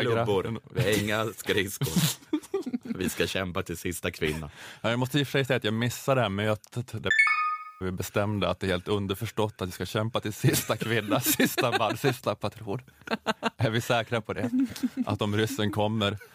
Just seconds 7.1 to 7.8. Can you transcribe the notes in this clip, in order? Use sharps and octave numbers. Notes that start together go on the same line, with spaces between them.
A6
C#7
D#6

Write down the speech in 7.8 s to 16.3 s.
vi bestämde att det är helt underförstått att vi ska kämpa till sista kvinna, sista man, sista patron. Är vi säkra på det? Att om ryssen kommer,